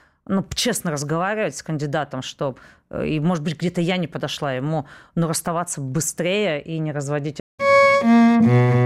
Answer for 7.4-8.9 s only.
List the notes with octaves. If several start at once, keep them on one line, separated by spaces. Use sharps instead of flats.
C#5
A#3
B2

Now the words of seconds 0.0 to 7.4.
ну, честно разговаривать с кандидатом, что, э, и, может быть, где-то я не подошла ему, но расставаться быстрее и не разводить